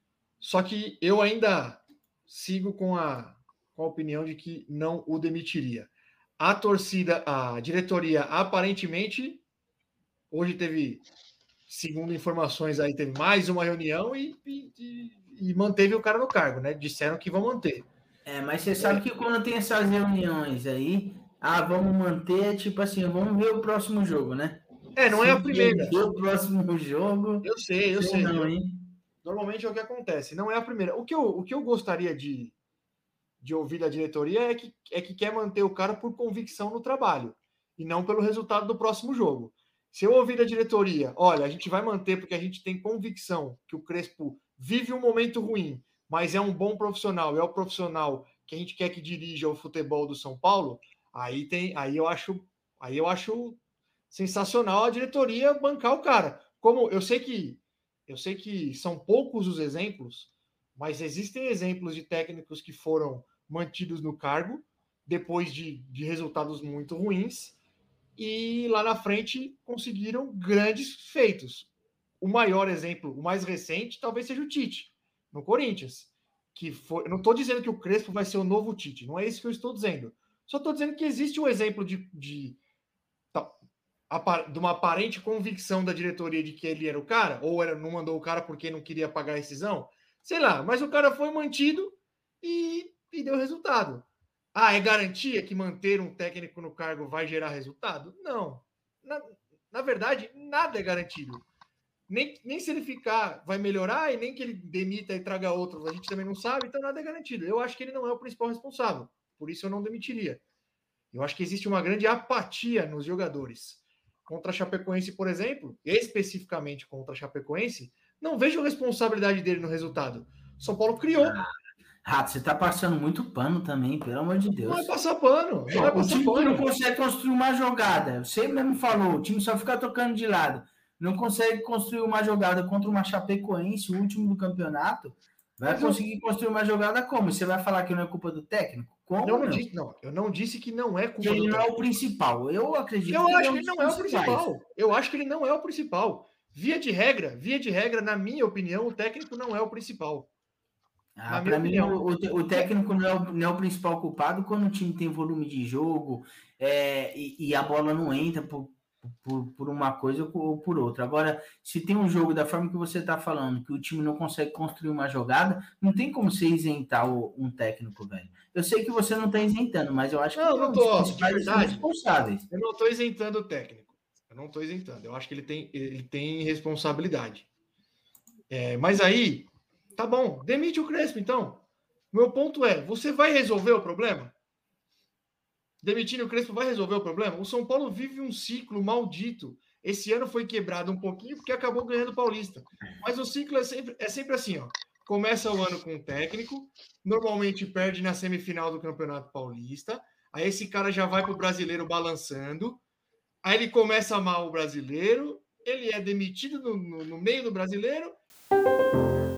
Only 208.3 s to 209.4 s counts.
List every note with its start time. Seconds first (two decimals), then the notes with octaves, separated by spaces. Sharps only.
208.51 G4
208.66 C5
208.79 C5
208.92 F1 F2 C3